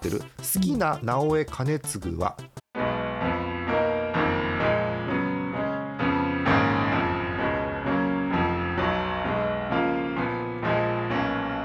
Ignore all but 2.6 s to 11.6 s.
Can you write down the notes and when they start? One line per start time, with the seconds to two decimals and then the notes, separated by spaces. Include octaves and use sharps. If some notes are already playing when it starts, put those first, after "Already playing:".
2.75 B1 B2 G#3 B3
3.21 F2 F3 B3
3.67 B2 A#3 D#4 A#4
4.14 F#1 F2 D#3 A#3
4.60 A#2 F3 G#3
5.06 C#3 F#3 B3
5.53 C#3 G#3 C#4
5.99 F2 C#3 F3 B3
6.45 A#1 G#2 D#3 A#3 C#4
6.92 F#1 F2 F3
7.38 C#2 B2 G#3 C#4
7.84 C#3 F#3 A#3 C#4
8.31 F1 F2 F3
8.77 B1 B2 F#3
9.24 B1 B2 G#3
9.70 C#3 F3 A#3 F4
10.16 A#2 F3 B3
10.62 A#1 A#2 F3 G#3
11.10 B1 B2 A#3 C#4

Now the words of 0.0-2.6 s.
合ってる？好きな直江兼続は、